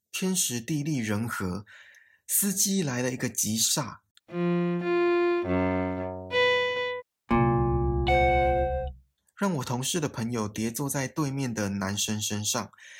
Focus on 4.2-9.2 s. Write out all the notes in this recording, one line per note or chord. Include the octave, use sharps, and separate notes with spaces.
F3
F4
F#2
B4
D1 C2 A#2
C5 F#5